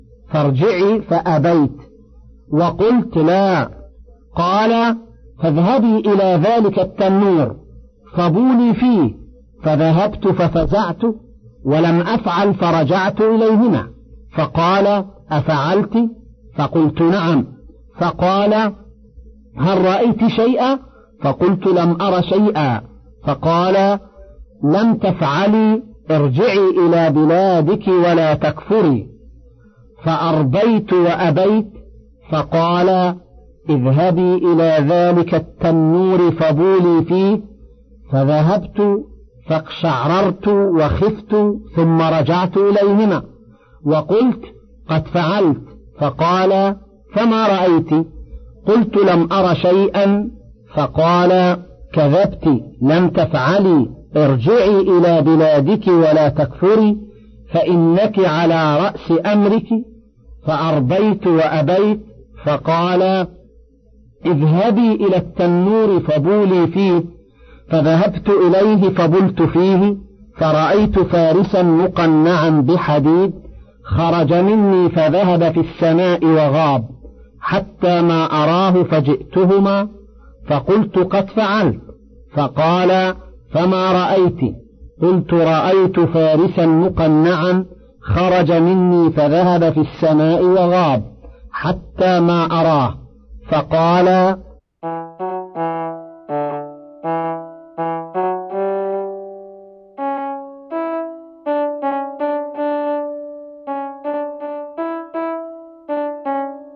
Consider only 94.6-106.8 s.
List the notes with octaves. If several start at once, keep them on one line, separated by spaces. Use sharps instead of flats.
E3
F#3
E3
D3
E3
E3
F#3
G3
C#4
E4
D4
C#4
D4
D4
C#4
D4
D4
E4
E4
D4
C#4